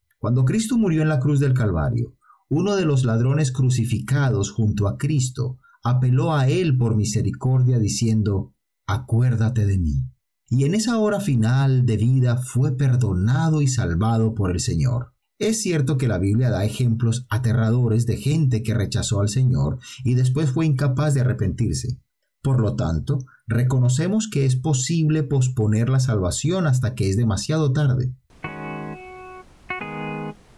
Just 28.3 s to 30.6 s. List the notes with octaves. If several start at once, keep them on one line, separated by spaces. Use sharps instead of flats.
D#3 G#3 C#4 F#4
F#4
D#3 G#3 B3 G#4